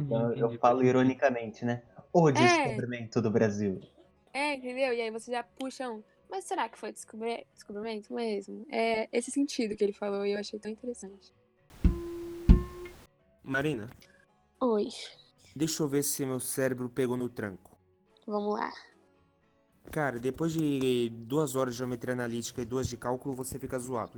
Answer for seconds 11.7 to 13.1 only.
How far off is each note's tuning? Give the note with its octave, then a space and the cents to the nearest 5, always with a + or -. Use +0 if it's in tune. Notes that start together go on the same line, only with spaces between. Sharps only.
F4 -35
F4 +30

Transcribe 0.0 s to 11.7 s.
Então, entendi. eu falo ironicamente, né? O descobrimento do Brasil. É, entendeu? E aí você já puxa um. Mas será que foi descobri- descobrimento mesmo? É esse sentido que ele falou e eu achei tão interessante.